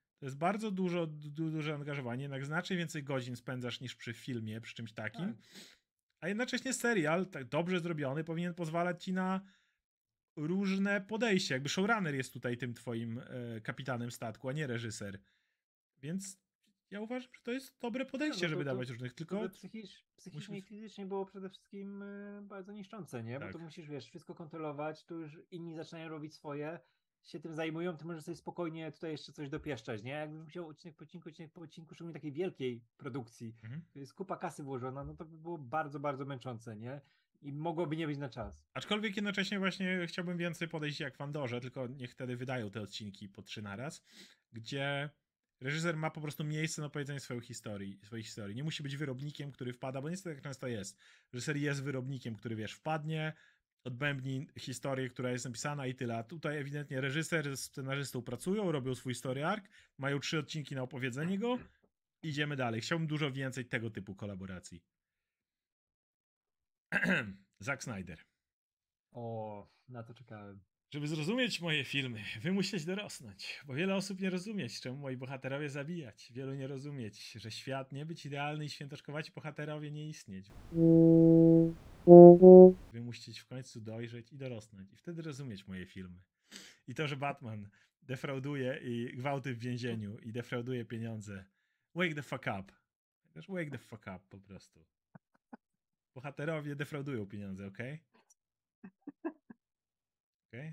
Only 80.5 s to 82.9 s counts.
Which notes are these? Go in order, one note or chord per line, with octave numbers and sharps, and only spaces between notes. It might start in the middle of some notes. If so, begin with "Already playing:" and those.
E3
F3
F#3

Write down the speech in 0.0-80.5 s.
to jest bardzo dużo, du, duże angażowanie, jednak znacznie więcej godzin spędzasz niż przy filmie, przy czymś takim. Tak. A jednocześnie serial, tak dobrze zrobiony, powinien pozwalać ci na różne podejście. Jakby showrunner jest tutaj tym twoim e, kapitanem statku, a nie reżyser. Więc ja uważam, że to jest dobre podejście, No, no to- żeby to- dawać różnych, tylko psychicz, psychicznie musisz- i fizycznie było przede wszystkim y, bardzo niszczące, nie? Tak. Bo to musisz, wiesz, wszystko kontrolować, tu już inni zaczynają robić swoje, się tym zajmują, ty możesz sobie spokojnie tutaj jeszcze coś dopieszczać, nie? Jakbyś musiał odcinek po odcinku, odcinek po odcinku, szczególnie takiej wielkiej produkcji, Mhm. to jest kupa kasy włożona, no to by było bardzo, bardzo męczące, nie? I mogłoby nie być na czas. Aczkolwiek jednocześnie właśnie chciałbym więcej podejść jak w Andorze, tylko niech wtedy wydają te odcinki po trzy naraz, gdzie reżyser ma po prostu miejsce na powiedzenie swojej historii, swojej historii. Nie musi być wyrobnikiem, który wpada, bo niestety tak często jest. Reżyser jest wyrobnikiem, który wiesz, wpadnie, odbębni historię, która jest napisana i tyle. A tutaj ewidentnie reżyser z scenarzystą pracują, robią swój story arc, mają trzy odcinki na opowiedzenie go, idziemy dalej. Chciałbym dużo więcej tego typu kolaboracji. Zack Snyder. O, na to czekałem. Żeby zrozumieć moje filmy, wy musieć dorosnąć, bo wiele osób nie rozumieć, czemu moi bohaterowie zabijać. Wielu nie rozumieć, że świat nie być idealny i świętoszkować bohaterowie nie istnieć.